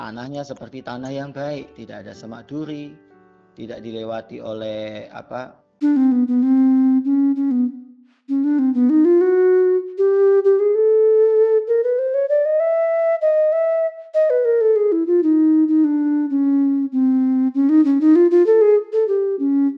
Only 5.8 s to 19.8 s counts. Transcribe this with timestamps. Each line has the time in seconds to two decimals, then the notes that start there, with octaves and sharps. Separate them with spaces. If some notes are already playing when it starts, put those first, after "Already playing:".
5.82 D4
5.96 C4
6.12 B3
6.28 B3
6.43 C4
7.05 C#4
7.36 C#4
7.51 B3
8.29 C#4
8.44 D4
8.59 C4
8.74 B3
8.90 D#4
9.05 F4
9.21 F#4
9.98 G4
10.45 G4
10.59 G#4
10.75 A4
11.68 A#4
11.84 B4
11.99 C5
12.14 C#5
12.29 D5
12.45 D#5
12.60 E5
13.22 D#5
13.52 E5
14.14 D#5
14.30 B4
14.45 A#4
14.61 A4
14.76 G#4
14.92 E4
15.07 F4
15.23 D#4
15.68 D#4
15.84 D4
16.30 C#4
16.92 C4
17.55 C#4
17.69 D#4
17.85 C#4
18.01 D#4
18.16 F4
18.31 F4
18.47 A4
18.61 G#4
18.93 A4
19.08 G4
19.39 C#4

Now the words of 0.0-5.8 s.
Tanahnya seperti tanah yang baik, tidak ada semak duri, tidak dilewati oleh apa